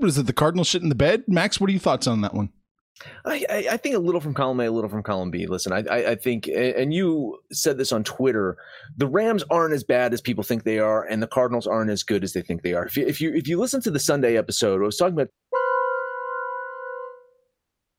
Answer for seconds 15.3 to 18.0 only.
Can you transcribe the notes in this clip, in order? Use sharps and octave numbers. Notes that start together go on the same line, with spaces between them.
B4 C5 B5 C6 F6 F#6